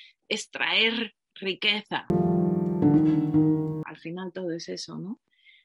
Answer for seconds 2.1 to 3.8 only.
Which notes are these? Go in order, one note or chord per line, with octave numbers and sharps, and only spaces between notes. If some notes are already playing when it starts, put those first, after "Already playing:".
Already playing: D#3 F3 G3 A3
D3
D#3
D#3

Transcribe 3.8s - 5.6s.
Al final todo es eso, ¿no?